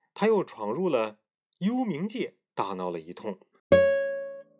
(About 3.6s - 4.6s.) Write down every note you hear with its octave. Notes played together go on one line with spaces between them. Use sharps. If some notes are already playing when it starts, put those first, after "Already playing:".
C#5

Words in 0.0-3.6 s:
他又闯入了幽冥界，大闹了一通，